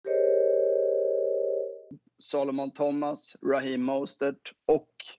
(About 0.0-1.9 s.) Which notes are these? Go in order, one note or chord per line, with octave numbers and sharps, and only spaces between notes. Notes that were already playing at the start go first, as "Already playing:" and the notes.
G4 G#4 A#4 C5 C#5 D#5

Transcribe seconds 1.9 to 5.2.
Solomon Thomas, Raheem Mostert och